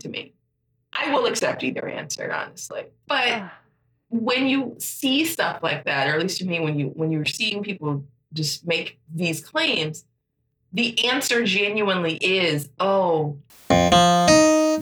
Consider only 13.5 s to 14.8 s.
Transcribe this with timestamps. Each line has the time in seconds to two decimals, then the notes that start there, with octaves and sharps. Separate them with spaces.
13.71 F2
13.92 F3
14.28 D#4